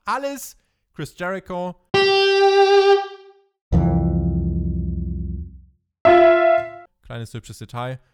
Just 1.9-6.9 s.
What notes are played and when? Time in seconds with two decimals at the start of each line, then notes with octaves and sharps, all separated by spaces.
1.94 G4
3.72 C2 F2 E3
6.05 F4 E5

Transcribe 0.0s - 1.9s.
Alles Chris Jericho.